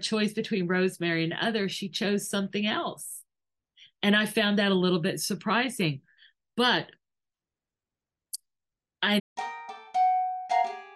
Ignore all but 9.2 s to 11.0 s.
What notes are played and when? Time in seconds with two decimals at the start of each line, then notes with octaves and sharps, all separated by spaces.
9.37 A#4 G5 D6 D#6
9.69 A4 G5 D6
9.94 F#5 G5
10.49 A#4 F5 F#5 G#5
10.64 G4 G#4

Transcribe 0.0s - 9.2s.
choice between rosemary and other, she chose something else. And I found that a little bit surprising. But I